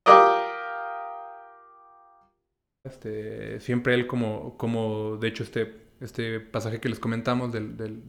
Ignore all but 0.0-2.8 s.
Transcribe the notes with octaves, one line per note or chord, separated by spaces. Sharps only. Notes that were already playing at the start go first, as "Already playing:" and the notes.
F4 G4 A#4 D5 D#5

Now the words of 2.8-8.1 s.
Este siempre él como como de hecho este este pasaje que les comentamos del, del,